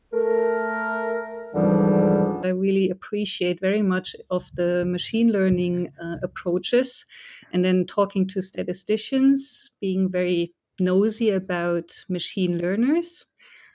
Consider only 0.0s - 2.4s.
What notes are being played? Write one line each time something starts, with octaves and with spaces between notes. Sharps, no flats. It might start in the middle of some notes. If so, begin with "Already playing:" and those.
A3 A#4
C#2 G#2 D3 E3 F3 G3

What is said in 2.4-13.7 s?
I really appreciate very much of the machine learning uh, approaches. And then talking to statisticians, being very nosy about machine learners.